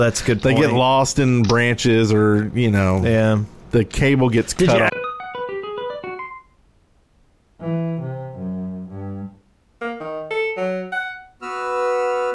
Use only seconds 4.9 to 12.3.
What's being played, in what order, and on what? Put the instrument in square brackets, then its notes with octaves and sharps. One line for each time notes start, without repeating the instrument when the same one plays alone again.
[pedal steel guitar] B4
D#6
F#5
B4
G4
G#4
B4
D5
F#4
C6
[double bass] E3
C3
F#2
G2
[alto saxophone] A#3
D#3
A4
F#3
F#5
[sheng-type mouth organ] B3 F#4 B4 E6 F6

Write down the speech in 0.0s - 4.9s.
that's a good. they point. get lost in branches or you know Yeah. The cable gets Did cut you off.